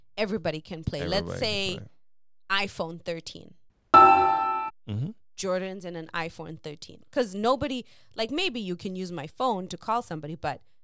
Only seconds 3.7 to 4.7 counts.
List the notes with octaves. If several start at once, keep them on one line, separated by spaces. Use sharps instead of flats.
G5 A5 E6